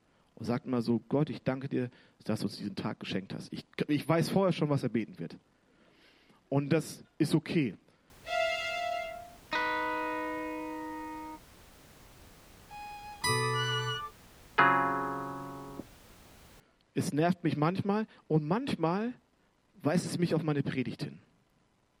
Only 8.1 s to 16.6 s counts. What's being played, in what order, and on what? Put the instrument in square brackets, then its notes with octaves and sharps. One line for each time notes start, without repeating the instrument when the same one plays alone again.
[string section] E5 F5
[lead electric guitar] D#4 B4
[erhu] G#5
[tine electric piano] B2 B6 [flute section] A4 D6 [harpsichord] B5 [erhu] D#6
[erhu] F#6
[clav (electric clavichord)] C#3 F#3 C4 F4 G#4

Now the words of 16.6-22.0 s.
Es nervt mich manchmal und manchmal weist es mich auf meine Predigt hin.